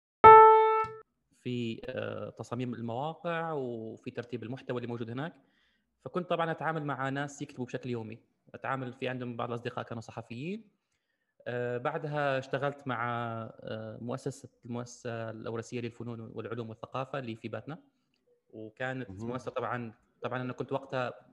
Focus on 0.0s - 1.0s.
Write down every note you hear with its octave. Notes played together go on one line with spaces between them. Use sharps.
A4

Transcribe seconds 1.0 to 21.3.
في آه، تصاميم المواقع وفي ترتيب المحتوى اللي موجود هناك. فكنت طبعا أتعامل مع ناس يكتبوا بشكل يومي. أتعامل في عندهم بعض الأصدقاء كانوا صحفيين. آه، بعدها اشتغلت مع آه، مؤسسة المؤسسة الأوراسية للفنون والعلوم والثقافة اللي في باتنا. وكانت مؤسسة طبعا طبعا أنا كنت وقتها